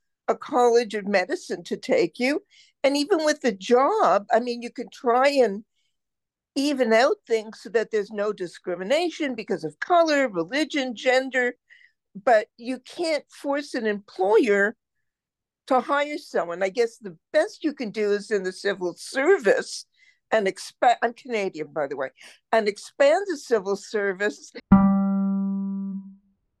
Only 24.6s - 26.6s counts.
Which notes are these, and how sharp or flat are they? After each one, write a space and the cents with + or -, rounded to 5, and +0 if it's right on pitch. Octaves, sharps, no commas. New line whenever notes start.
G3 -5